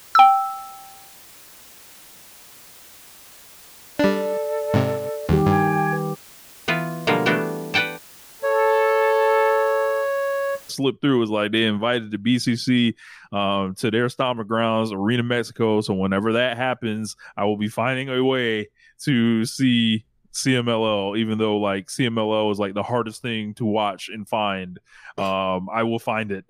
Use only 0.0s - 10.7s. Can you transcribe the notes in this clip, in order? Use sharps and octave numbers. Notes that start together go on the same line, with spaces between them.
G5 E6
G3 D4 A4 D5
G#2 C3
E2 D#3 G3 G4
G2 G5 G#5 G#6
B4
E3 B3 F4 B4
B2 D3 F3 G3 G#3 A#3
E3 G3 A3 B3 D4 F#4
B4 D5 F#5 G5 A5
A4 C#5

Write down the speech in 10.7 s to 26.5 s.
slipped through. It was like they invited the BCC um, to their stomping grounds, Arena Mexico. So whenever that happens, I will be finding a way to see CMLL, even though like CMLL is like the hardest thing to watch and find. Um, I will find it.